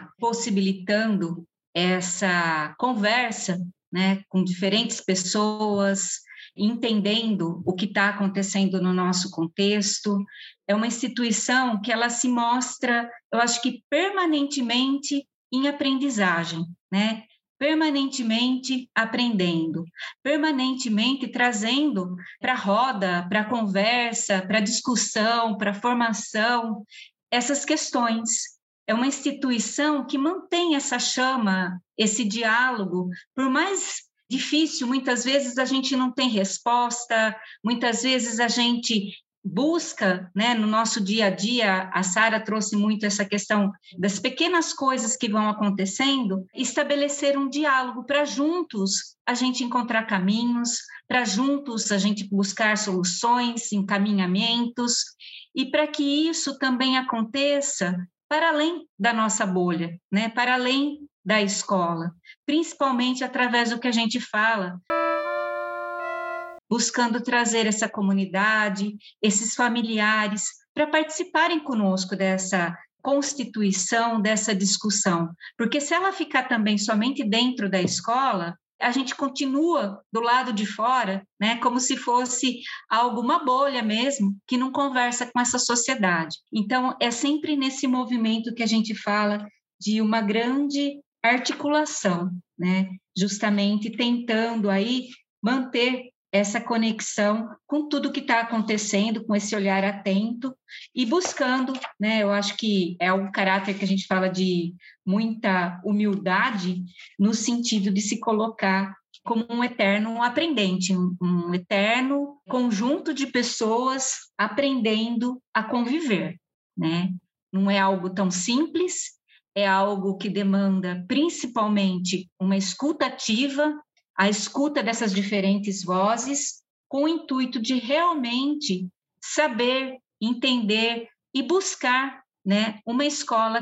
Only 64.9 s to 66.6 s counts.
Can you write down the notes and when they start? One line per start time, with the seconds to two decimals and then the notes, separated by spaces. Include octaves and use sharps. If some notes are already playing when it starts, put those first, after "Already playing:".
Already playing: E4 D5
65.25 F4
66.01 E5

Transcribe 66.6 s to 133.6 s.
buscando trazer essa comunidade, esses familiares, para participarem conosco dessa constituição, dessa discussão. Porque se ela ficar também somente dentro da escola, a gente continua do lado de fora, né, como se fosse alguma bolha mesmo, que não conversa com essa sociedade. Então, é sempre nesse movimento que a gente fala de uma grande articulação, né? Justamente tentando aí manter essa conexão com tudo que está acontecendo, com esse olhar atento e buscando, né? Eu acho que é um caráter que a gente fala de muita humildade no sentido de se colocar como um eterno aprendente, um, eterno conjunto de pessoas aprendendo a conviver, né? Não é algo tão simples, é algo que demanda principalmente uma escuta ativa, a escuta dessas diferentes vozes, com o intuito de realmente saber, entender e buscar né, uma escola